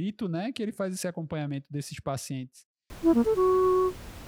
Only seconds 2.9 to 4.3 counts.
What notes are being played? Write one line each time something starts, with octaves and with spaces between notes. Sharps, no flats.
E4
A#3
A4
F#4